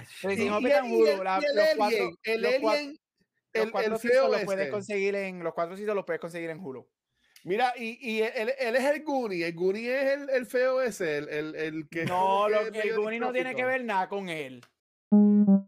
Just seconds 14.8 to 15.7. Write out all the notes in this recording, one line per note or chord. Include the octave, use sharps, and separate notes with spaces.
G#3
G3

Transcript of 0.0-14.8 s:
Pero si no el- y Hulu, el- la- el los alien, cuatro- el los cuatro- alien, los el, cuatro el feo los puedes este. conseguir en los cuatro sitios los puedes conseguir en Hulu. Mira, y, y él, él es el Goonie, el Goonie es el, el feo ese, el, el, el que... No, lo que el Goonie no tiene que ver nada con él.